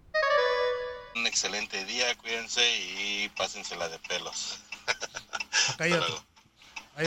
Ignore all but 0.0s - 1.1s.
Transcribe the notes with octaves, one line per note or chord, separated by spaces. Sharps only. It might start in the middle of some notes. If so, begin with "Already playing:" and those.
D#5
C#5
D5
B4